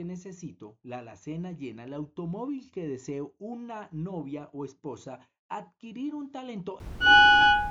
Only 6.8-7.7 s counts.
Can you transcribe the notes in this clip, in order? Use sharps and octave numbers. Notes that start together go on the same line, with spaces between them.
G#5 F#6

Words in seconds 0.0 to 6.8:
necesito, la alacena llena, el automóvil que deseo, una novia o esposa, adquirir un talento,